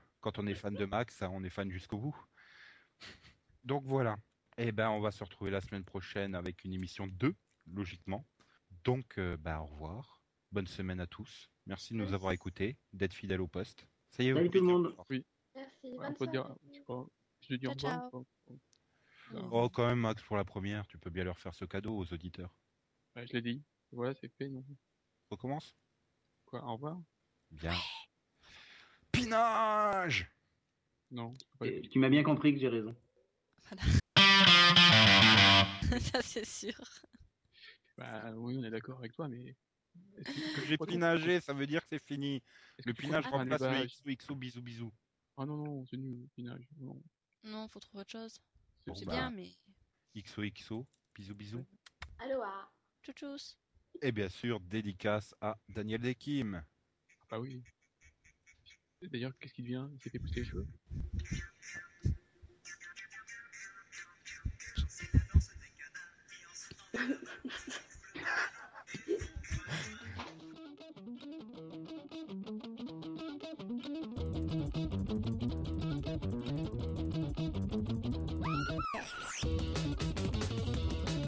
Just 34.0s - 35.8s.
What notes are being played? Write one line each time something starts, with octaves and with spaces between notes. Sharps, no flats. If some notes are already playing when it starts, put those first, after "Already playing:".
G3
F3
F3
A2
G2
A2
G2